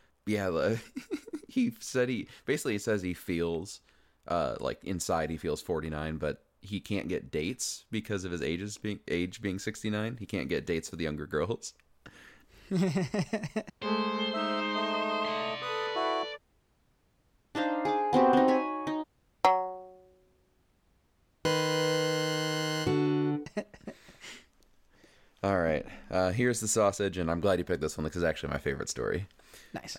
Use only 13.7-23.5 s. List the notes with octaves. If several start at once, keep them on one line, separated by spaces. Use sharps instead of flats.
G#3 A3 C5
G#3 D#4 E5
A3 D#5
D5 C6
A4 B4 D#6
E4 F#4
D4 D#4 C5 F5
G#4 D6
B3 C4 F#4 G4
C4 D#4
C#5 G#5 B5
D#4
F#3
D#3 B4 C6 F#6
D3 F#4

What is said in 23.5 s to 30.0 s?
All right, uh, here's the sausage, and I'm glad you picked this one because it's actually my favorite story. Nice.